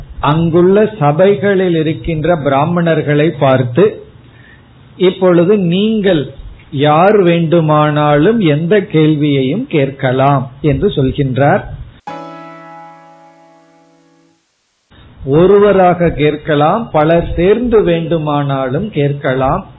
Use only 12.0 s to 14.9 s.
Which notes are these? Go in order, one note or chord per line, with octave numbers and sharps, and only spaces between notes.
E3 C#4 D4 B4 E5 G#5